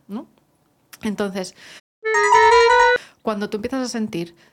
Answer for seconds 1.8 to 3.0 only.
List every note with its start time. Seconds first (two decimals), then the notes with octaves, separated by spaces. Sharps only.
2.05 A4
2.14 G#4 A#5
2.23 B5
2.32 A4 A#5
2.43 A#5
2.51 A#4 B5
2.60 A#5
2.69 B4 B5
2.80 A#5